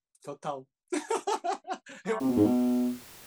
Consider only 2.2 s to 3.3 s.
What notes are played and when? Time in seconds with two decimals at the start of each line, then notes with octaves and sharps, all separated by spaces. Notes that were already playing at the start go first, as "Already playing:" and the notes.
2.21 C3
2.28 B2
2.36 G#2
2.44 B2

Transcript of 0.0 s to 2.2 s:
Total. Eu